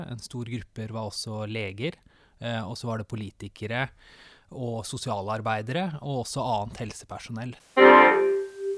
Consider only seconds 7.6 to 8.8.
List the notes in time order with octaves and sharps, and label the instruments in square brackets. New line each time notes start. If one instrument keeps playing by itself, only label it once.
[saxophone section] F2 D3 G3 C4 [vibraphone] G4